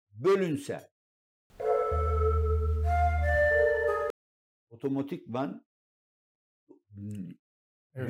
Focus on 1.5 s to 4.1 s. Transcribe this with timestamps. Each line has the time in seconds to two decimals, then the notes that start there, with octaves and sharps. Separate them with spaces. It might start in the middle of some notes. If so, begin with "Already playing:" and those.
1.60 A4 B4 C#5 F5
1.92 D#2
2.85 F5
3.22 D5
3.50 A4 A#4
3.87 G#4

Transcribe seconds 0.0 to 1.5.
bölünse